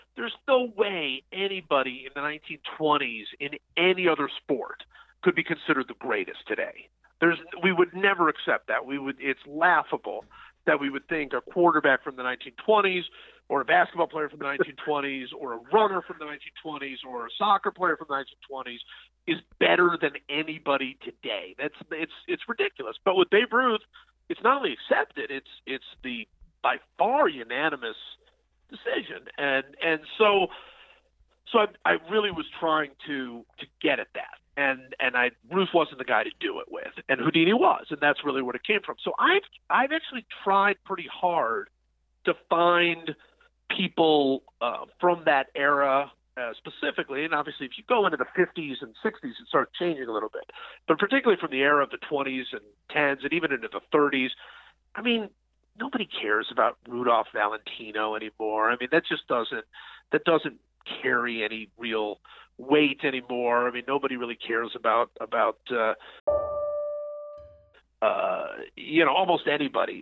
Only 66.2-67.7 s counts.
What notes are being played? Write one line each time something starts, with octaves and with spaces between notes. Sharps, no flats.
D5